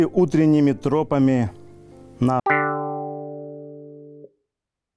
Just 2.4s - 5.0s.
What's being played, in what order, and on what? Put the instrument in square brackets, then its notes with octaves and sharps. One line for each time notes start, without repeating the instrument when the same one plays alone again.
[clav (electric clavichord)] D3 G4